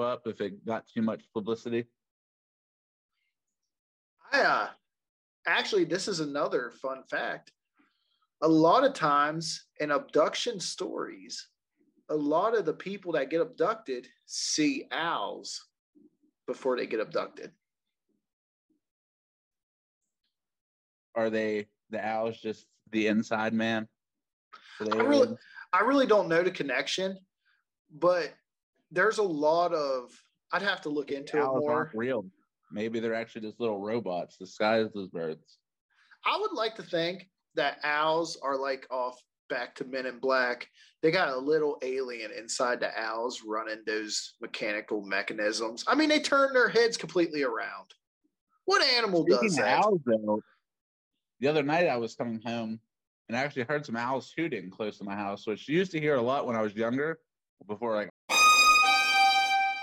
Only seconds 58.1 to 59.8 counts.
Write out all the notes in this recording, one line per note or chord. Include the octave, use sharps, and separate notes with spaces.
D#6
G5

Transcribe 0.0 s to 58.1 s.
up if it got too much publicity. I uh, actually, this is another fun fact. A lot of times in abduction stories, a lot of the people that get abducted see owls before they get abducted. Are they the owls just the inside man? I really, I really don't know the connection, but there's a lot of. I'd have to look into it more. real. Maybe they're actually just little robots disguised as birds. I would like to think that owls are like off back to Men in Black. They got a little alien inside the owls running those mechanical mechanisms. I mean, they turn their heads completely around. What animal Speaking does that? owls, though, the other night I was coming home and I actually heard some owls hooting close to my house, which I used to hear a lot when I was younger, before like